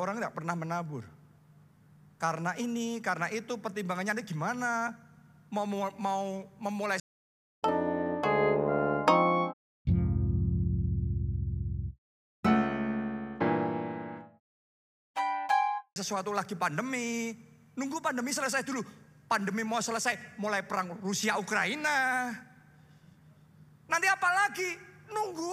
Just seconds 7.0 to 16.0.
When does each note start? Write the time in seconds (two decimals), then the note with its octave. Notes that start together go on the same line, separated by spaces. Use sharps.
7.64 F2 D4 D#4 A4
8.23 D2 G#3 F#4 G#4
8.67 F5
9.08 F3 C4 D#4 C#6
9.87 C2 F2 G#2 F3
12.44 C#2 A3 F#5 E6
13.40 G2 A#2 E3
15.16 D4 G5 B5 G6
15.49 G5 G#5 C6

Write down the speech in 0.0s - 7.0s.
orang tidak pernah menabur. Karena ini, karena itu pertimbangannya ini gimana? Mau, mau memulai